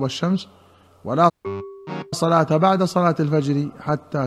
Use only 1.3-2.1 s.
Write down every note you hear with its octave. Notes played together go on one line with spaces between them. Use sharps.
G2 G4
D#3 F#3 A#3 C#4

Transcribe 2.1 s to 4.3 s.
صلاة بعد صلاة الفجر حتى